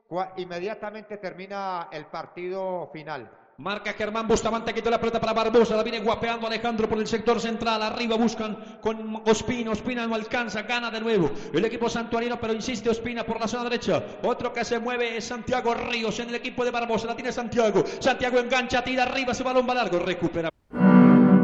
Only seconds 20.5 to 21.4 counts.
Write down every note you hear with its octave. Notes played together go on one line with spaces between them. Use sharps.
D3 D#3 F#3 G3 B3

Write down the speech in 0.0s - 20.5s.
Inmediatamente termina el partido final. Marca Germán Bustamante, quitó la pelota para Barbosa, la viene guapeando Alejandro por el sector central, arriba buscan con Ospina, Ospina no alcanza, gana de nuevo el equipo santuarino, pero insiste Ospina por la zona derecha, otro que se mueve es Santiago Ríos en el equipo de Barbosa, la tiene Santiago, Santiago engancha, tira arriba, ese balón va largo, recupera